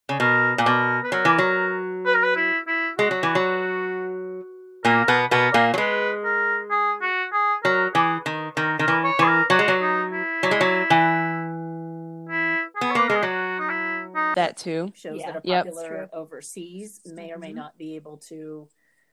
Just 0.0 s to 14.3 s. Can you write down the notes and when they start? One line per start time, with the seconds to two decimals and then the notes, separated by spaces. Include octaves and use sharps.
0.09 C#3
0.20 B2 A#4
0.58 A#2
0.66 B2 A#4
1.04 B4
1.12 F#3 A#4
1.25 E3
1.38 F#3
2.06 B4
2.14 A#4
2.23 B4
2.36 E4
2.68 E4
2.98 G#3 F#4
3.11 F#3
3.23 E3
3.35 F#3
4.84 A#2 A#3 A#4
5.08 B2 B3
5.31 B2 B3 A#4
5.54 A#2 A#3
5.74 F#3
5.78 G#3 B4
6.25 A#4
6.71 G#4
7.02 F#4
7.33 G#4
7.64 F#3 A#4
7.95 E3 G#4
8.26 D#3
8.57 D#3 A#4
8.79 D#3 A#4
8.88 E3
9.04 C#5
9.19 E3 G#4
9.28 A#4
9.50 F#3 F#4
9.59 G#3
9.68 F#3
9.81 D#4
10.12 E4
10.43 F#3
10.51 G#3
10.61 F#3
10.90 E3
12.29 E4
12.76 G#4
12.81 B3
12.91 C#5
12.95 A#3 B4
13.07 G#3 A#4
13.16 G#4
13.23 F#3 F#4
13.60 D#4
13.70 E4
14.16 D#4